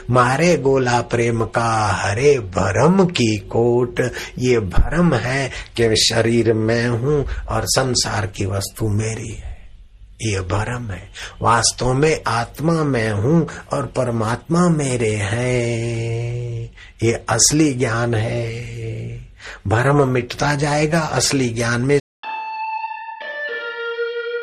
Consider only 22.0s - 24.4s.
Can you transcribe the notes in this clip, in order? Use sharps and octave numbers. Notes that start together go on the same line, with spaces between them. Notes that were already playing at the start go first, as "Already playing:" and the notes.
A5
D5
A#4